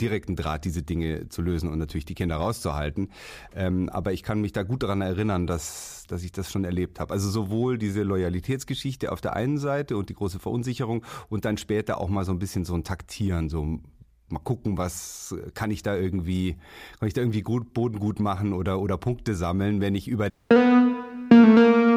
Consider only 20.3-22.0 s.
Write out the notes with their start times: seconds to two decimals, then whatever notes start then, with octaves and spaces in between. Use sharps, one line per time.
20.51 A#3
20.56 B3
21.31 A#3
21.44 A3
21.57 A#3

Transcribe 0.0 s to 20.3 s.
direkten Draht diese Dinge zu lösen und natürlich die Kinder rauszuhalten. Ähm, aber ich kann mich da gut daran erinnern, dass dass ich das schon erlebt habe. Also sowohl diese Loyalitätsgeschichte auf der einen Seite und die große Verunsicherung und dann später auch mal so ein bisschen so ein Taktieren, so mal gucken, was kann ich da irgendwie, kann ich da irgendwie gut Boden gut machen oder oder Punkte sammeln, wenn ich über